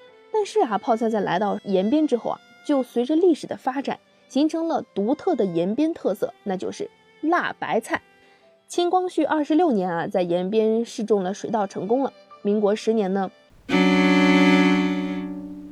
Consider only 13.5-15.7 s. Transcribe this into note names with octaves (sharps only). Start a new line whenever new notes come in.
F#3 C#4 D4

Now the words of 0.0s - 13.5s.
但是啊，泡菜在来到延边之后啊，就随着历史的发展，形成了独特的延边特色，那就是辣白菜。清光绪二十六年啊，在延边试种了水稻成功了。民国十年呢，